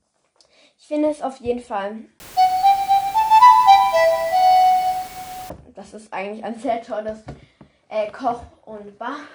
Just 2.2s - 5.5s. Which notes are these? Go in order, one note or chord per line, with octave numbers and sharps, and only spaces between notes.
F#5
G5
G5
A5
A5
B5
G5
E5
F#5